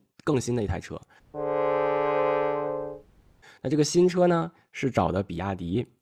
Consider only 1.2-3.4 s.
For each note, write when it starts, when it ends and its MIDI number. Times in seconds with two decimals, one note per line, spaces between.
1.35 2.95 50
1.35 2.95 68
1.35 2.95 72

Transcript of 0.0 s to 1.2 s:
更新的一台车，